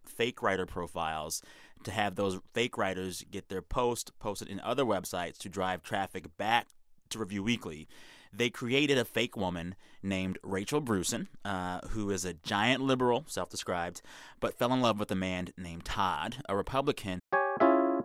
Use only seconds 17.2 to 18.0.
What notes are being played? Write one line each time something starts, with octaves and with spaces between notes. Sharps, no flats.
G4 C#5 G#5
C#4 E4 F4 G#4 E5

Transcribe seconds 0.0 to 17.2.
fake writer profiles, to have those fake writers get their post posted in other websites to drive traffic back to Review Weekly. They created a fake woman named Rachel Bruson, uh, who is a giant liberal, self described, but fell in love with a man named Todd, a Republican